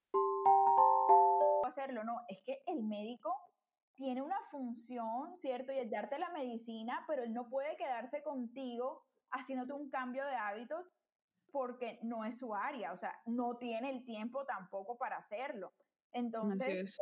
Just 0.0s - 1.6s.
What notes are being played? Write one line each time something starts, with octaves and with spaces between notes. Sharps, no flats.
G4 A5 C6
G4 G5 A#5
A#5
C5 A5 C6
G4 F5 A5
D5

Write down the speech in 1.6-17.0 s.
hacerlo, no, es que el médico tiene una función, ¿cierto? Y es darte la medicina, pero él no puede quedarse contigo haciéndote un cambio de hábitos porque no es su área, o sea, no tiene el tiempo tampoco para hacerlo. Entonces,